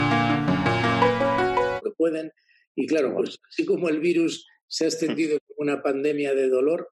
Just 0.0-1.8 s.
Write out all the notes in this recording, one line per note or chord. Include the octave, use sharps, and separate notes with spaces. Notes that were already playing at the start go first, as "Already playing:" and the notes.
Already playing: A#2 D3
A#3
D3
F#2
A#2
A#3
B4
C#4
F#4
B4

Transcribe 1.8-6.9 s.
que pueden. Y claro, pues así como el virus se ha extendido como una pandemia de dolor,